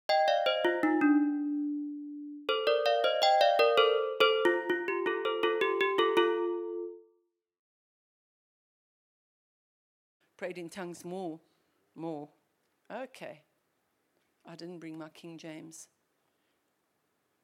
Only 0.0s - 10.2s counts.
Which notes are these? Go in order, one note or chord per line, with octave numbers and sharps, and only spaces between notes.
D#5 G5
D5 F5
C5 D#5
F4
D#4
D4
A4 C5
A#4 D5
D5 F5
C5 D#5
D#5 G5
D5 F5
A#4 D5
A4 C5
A4 C5
F4
F4
G4
F4 A4
A4 C5
F4 A4
G4
G4
F4 A4
F4 A4